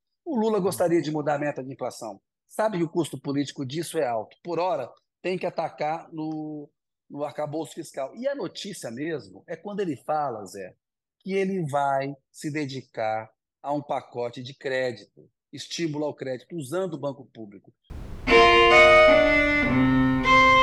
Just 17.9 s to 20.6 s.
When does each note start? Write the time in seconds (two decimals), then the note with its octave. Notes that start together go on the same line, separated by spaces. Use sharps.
18.27 F4 A#4
18.70 D#5 F#5
19.08 D4
19.66 C3
20.24 C5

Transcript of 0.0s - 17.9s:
O Lula gostaria de mudar a meta de inflação. Sabe que o custo político disso é alto. Por hora, tem que atacar no, no arcabouço fiscal. E a notícia mesmo é quando ele fala, Zé, que ele vai se dedicar a um pacote de crédito, estímulo ao crédito, usando o banco público.